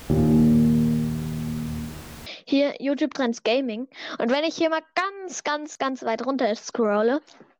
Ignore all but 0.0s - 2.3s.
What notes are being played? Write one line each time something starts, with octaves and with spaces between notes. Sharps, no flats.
D#2 A#2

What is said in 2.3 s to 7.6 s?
hier YouTube Trends Gaming und wenn ich hier mal ganz, ganz, ganz weit runter scrolle,